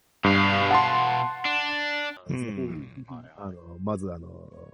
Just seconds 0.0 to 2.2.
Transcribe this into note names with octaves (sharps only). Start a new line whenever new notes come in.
G2 B2 F5
F#5 A5 C6
D4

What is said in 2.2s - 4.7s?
ううんん。あの、まずあの、